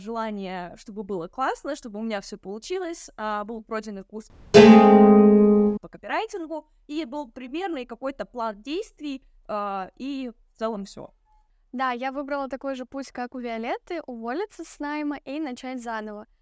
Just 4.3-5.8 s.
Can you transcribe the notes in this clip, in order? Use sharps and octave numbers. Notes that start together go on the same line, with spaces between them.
G#3 A3 C4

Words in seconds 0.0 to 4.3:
желание, чтобы было классно, чтобы у меня все получилось, был пройденный курс